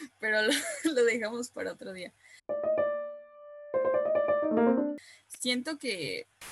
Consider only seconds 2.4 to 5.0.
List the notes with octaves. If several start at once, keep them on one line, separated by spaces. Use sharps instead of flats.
D5
D#5
D5
C5
C5
D5
D#5
D5
D5
D#4
A3
A#3
C4
D4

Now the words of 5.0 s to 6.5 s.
Siento que